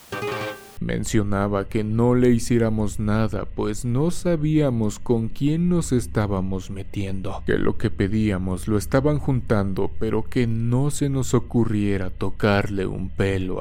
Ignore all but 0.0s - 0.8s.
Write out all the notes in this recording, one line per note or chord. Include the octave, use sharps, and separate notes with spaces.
G2 G4
G#4
G#2 G4
G4